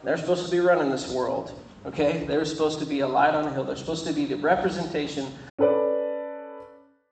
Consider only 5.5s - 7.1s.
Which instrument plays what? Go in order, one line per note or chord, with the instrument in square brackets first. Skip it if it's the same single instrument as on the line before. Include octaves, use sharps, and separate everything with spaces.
[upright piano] C#4 A4 B4 D5